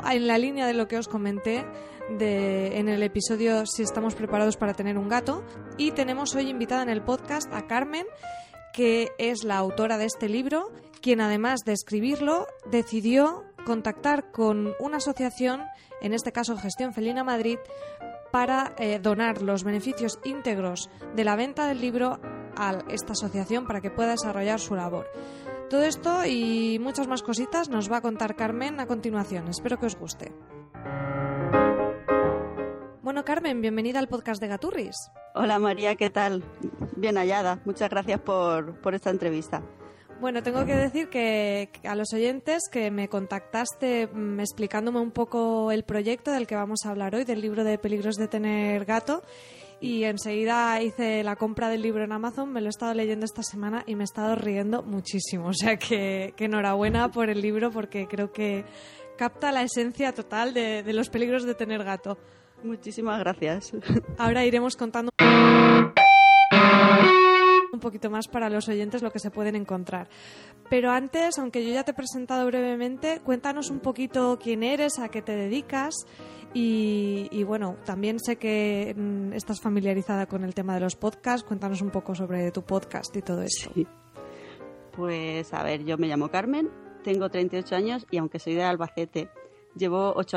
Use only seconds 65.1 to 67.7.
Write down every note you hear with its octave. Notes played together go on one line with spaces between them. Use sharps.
E3 A#3
G5
G3 G#3
F#4